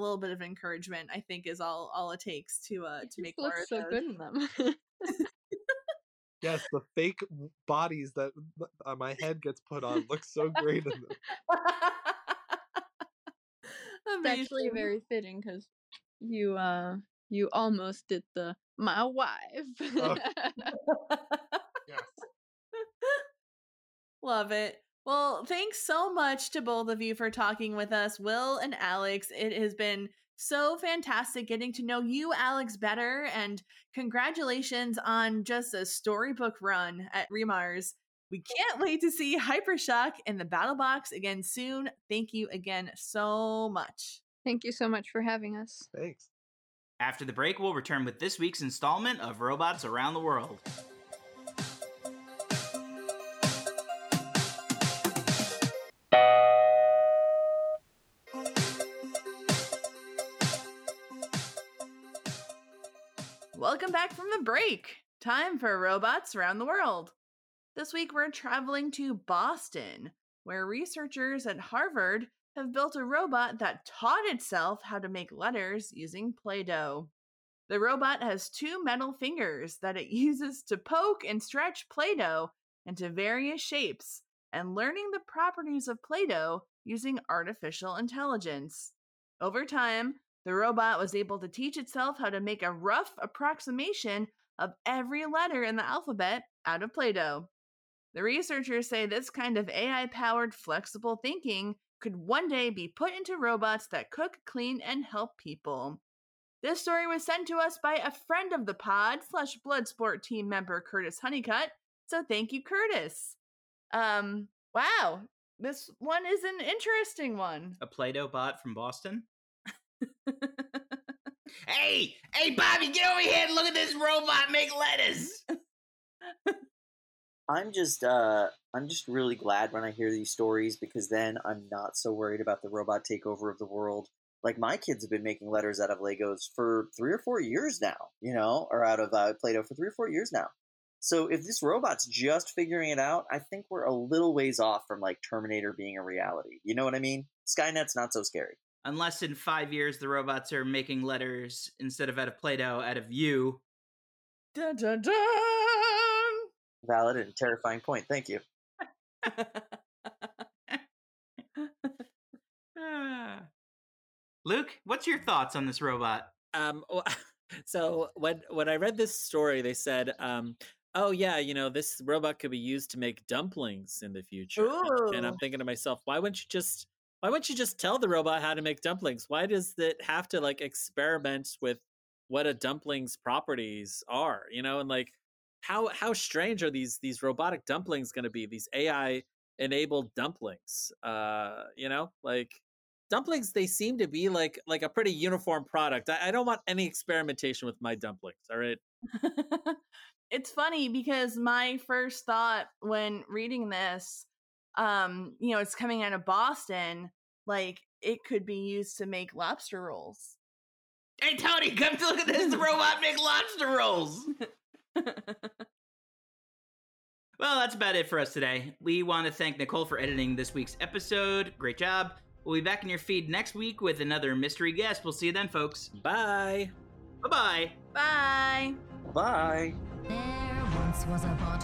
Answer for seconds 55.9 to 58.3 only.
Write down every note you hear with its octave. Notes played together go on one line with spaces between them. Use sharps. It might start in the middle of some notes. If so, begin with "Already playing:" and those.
D#5 F#5